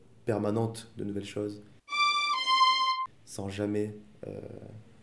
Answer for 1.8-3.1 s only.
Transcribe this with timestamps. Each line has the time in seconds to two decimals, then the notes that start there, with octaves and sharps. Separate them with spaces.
1.92 D6
2.36 C6